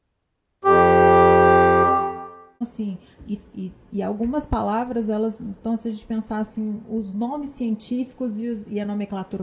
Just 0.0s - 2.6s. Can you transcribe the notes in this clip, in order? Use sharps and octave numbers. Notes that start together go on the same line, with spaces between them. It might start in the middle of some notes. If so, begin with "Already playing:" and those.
F2 G4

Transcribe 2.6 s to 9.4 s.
assim, e, e, e, algumas palavras, elas, então, se a gente pensar assim, os nomes científicos e, os, e, a nomenclatura